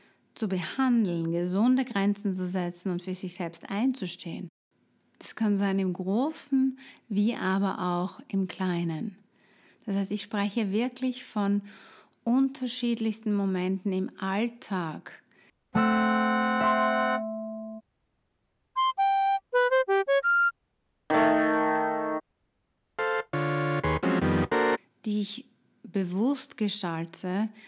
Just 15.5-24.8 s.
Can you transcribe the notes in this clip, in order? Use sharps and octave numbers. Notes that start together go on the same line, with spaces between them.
A3 C4 F#5 E6
E5 C6
C6
G5
B4
C5
G4
C#5
F6
D#3 A3
A4 C5 F5
D3 F4 C#5
D#2 G#4 B4 C#5 C6
F3 F#3 G#3 C4 C#4
F2 D#3 G3 B3
A#3 D4 F#4 A4 A#4 C5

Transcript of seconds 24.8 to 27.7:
die ich bewusst gestalte,